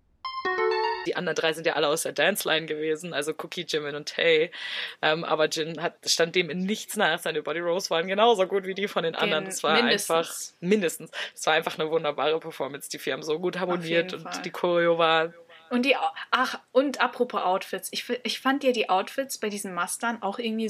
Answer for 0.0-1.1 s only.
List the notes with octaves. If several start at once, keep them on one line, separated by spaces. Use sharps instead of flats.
C6
F#4
A4
A5
A#5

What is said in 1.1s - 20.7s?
die anderen drei sind ja alle aus der Dance-Line gewesen, also Cookie, Jimin und Tay. Ähm, aber Jin hat, stand dem in nichts nach. Seine Body Rolls waren genauso gut wie die von den anderen. Das war mindestens. einfach, mindestens. Es war einfach eine wunderbare Performance. Die vier haben so gut harmoniert und Fall. die Choreo war Und die, ach, und apropos Outfits. Ich, ich fand ja die Outfits bei diesen Mustern auch irgendwie